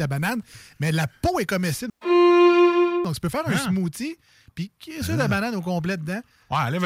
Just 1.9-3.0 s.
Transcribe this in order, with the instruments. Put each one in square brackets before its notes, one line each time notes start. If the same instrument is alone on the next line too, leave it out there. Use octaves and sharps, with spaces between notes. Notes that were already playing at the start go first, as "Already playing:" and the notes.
[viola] F4